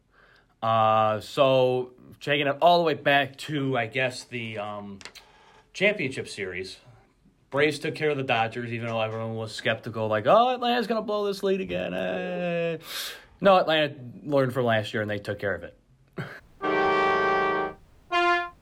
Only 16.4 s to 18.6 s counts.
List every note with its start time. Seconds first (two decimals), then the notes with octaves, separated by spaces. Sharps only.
16.62 G#2 D#3 F#3 A3 G4
18.12 F4